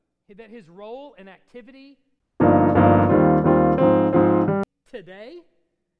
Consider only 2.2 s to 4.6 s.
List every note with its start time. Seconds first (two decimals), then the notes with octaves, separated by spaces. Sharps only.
2.40 G1 G2 F3 A#3 D#4
2.75 G1 G2 F3 A#3 D#4
3.09 D#2 D#3 G3 C4 F4
3.44 D#2 D#3 G3 C4 F4
3.78 G#2 F3 C4
4.13 G#2 F3 C4
4.48 G3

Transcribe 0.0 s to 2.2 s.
that his role and activity